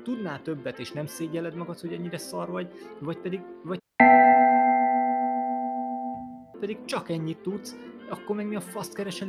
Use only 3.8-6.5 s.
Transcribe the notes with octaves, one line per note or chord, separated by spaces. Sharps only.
B3 E5 G5 A5 B6 C7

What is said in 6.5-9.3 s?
pedig csak ennyit tudsz, akkor meg mi a faszt keresel